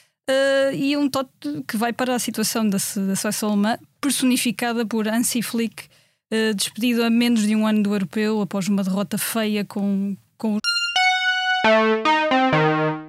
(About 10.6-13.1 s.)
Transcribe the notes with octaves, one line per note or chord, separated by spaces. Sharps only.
F6
F#5
A3
D#4
C4
D#3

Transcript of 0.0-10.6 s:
Uh, e um Tote que vai para a situação da, da seleção alemã, personificada por Hansi Flick, despedido a menos de um ano do europeu após uma derrota feia com, com o